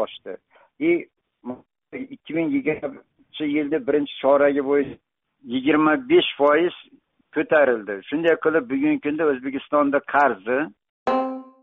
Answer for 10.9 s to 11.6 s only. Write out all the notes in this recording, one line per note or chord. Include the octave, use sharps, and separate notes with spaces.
C4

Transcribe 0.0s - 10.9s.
oshdi. И ikki ming yigirmanchi yilni birinchi choragi bo'yicha yigirma besh foiz ko'tarildi. Shunday qilib bugungi kunda o'zbekistonda qarzi